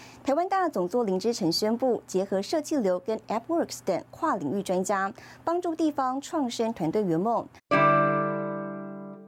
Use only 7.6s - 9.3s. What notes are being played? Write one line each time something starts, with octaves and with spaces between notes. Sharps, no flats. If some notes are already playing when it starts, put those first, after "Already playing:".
D3 G3 E4 D5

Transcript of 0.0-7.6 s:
台湾大总座林之诚宣布结合社气流跟 AppWorks 等跨领域专家，帮助地方创生团队圆梦。